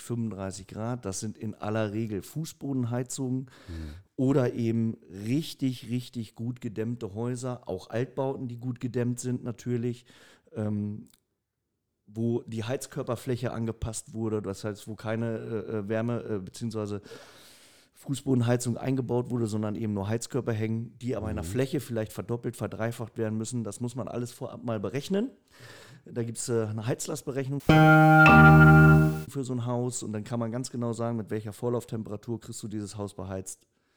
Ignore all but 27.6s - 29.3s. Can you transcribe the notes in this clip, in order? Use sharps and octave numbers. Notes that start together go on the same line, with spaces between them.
D#3 G5 F6
D#2 D6 E7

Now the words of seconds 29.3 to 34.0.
für so ein Haus und dann kann man ganz genau sagen, mit welcher Vorlauftemperatur kriegst du dieses Haus beheizt.